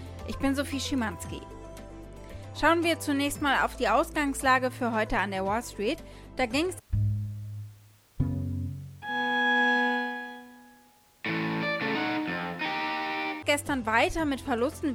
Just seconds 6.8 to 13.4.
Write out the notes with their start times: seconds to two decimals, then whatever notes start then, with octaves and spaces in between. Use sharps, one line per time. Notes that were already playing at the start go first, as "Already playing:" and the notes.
6.93 G#2
8.20 F#2 C#3 B3 C#4
9.05 B3 G#5
11.26 A2 E3
11.62 D5
11.81 C#3 A3
11.95 D#4 F#5
12.28 F2
12.61 D#4 G4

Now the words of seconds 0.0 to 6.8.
Ich bin Sophie Schimanski. Schauen wir zunächst mal auf die Ausgangslage für heute an der Wall Street. Da ging es